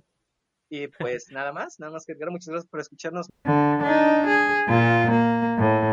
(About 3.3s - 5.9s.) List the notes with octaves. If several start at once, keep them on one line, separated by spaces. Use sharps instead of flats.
D3
D4 D#4
G#4
A#2 F4
A#3
A2